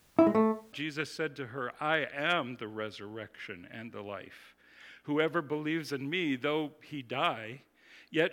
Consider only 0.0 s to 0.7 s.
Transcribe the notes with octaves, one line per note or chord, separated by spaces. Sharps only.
E4
G#3
A3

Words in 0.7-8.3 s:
Jesus said to her, I am the resurrection and the life. Whoever believes in me, though he die, yet